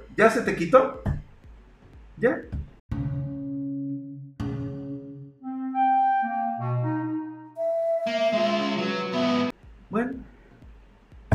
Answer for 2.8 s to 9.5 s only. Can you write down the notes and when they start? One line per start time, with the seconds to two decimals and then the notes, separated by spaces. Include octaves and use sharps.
2.91 C#3
4.40 C#3
5.41 C4
5.75 G5
6.23 A#3
6.58 B2
6.83 D#4
7.04 D#4
7.57 E5
8.07 A#3
8.32 G#3 F4
8.59 C#4
8.78 F#3 B4
9.13 G#2 B3 E5